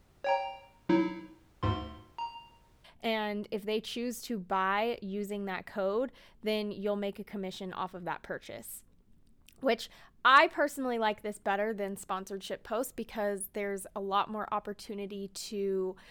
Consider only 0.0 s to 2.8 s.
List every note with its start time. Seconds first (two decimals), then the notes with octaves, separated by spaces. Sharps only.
0.24 C#5 G5 A#5
0.89 F#3 D#4 E4
1.63 D2 G#2 C6
2.18 A#5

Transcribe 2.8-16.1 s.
And if they choose to buy using that code, then you'll make a commission off of that purchase which I personally like this better than sponsorship posts because there's a lot more opportunity to